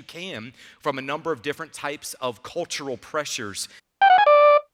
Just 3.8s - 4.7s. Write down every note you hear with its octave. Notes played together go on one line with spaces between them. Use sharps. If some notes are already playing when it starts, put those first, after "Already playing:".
G5
F#5
G#5
D5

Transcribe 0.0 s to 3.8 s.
you can from a number of different types of cultural pressures